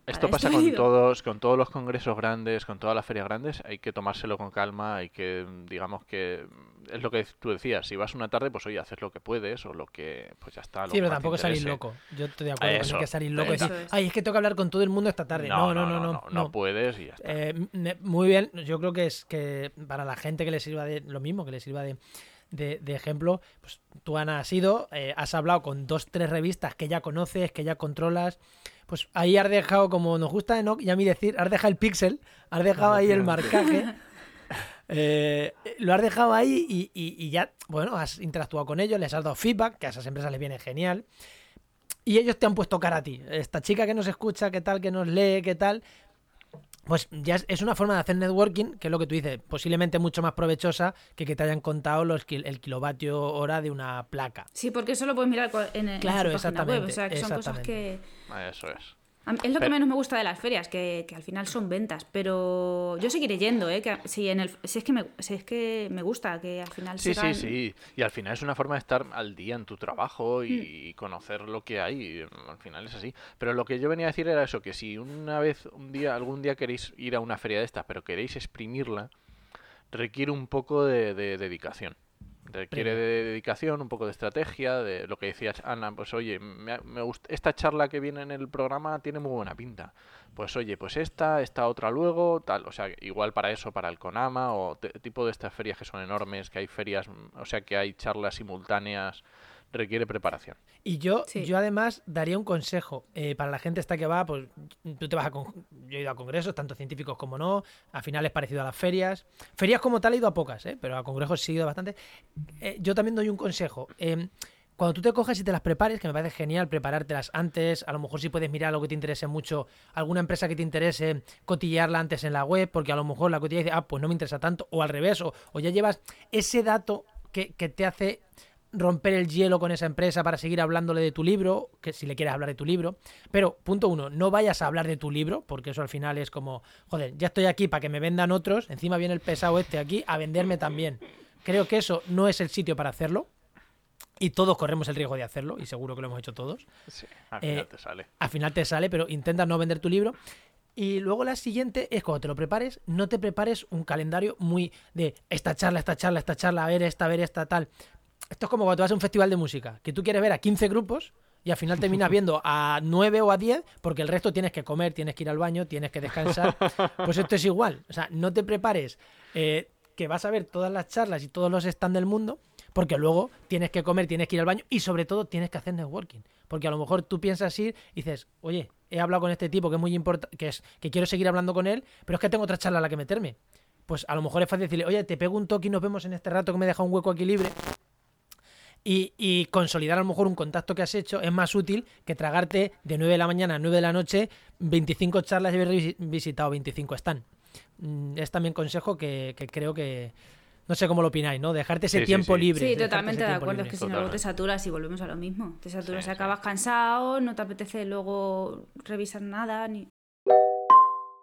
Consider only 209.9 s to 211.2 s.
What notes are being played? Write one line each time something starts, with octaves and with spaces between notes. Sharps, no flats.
G4 B4 D#5 F#5
C6